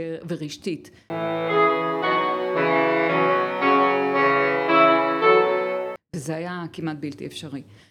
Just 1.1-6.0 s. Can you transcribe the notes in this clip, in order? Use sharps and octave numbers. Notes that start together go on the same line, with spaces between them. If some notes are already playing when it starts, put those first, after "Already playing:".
Already playing: A2 E3
C#3 E3 E4 G#4
B2 F#3 D#4 F#4
C#3 E3
B2 F#3 C#4
C#3 F#3 C#4
C#3 E3 C#4
C#3 E3 C#4 E4
B2 F#3 F#4 A4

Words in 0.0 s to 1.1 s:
ורשתית.